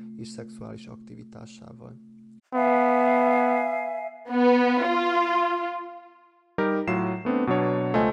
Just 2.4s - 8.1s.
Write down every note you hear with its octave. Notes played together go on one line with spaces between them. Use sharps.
B3 E5 F5 G#5
B3
F4
G3 D#4 G4 A#4
A2 F#3 F4 C7 E7
A3 B3 C4 D4
B2 F#3 D4 C#5
C#2 A3 F4 C5 D#5 G#5